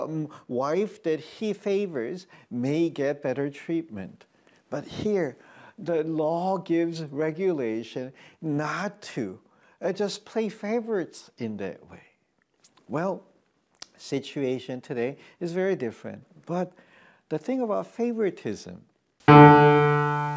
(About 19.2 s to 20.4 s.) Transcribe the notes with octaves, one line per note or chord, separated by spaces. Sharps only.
D3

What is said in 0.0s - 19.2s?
um, wife that he favors may get better treatment. But here, the law gives regulation not to uh, just play favorites in that way. Well, situation today is very different. But the thing about favoritism,